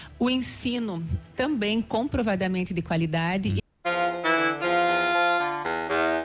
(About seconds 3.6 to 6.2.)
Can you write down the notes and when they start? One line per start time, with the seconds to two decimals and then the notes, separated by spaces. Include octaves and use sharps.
3.85 E2 F3 F4
4.10 F3
4.23 E3 E4
4.36 D3
4.61 E2 F3 F4
4.87 E2
5.13 F3
5.38 D3
5.63 E2
5.89 E2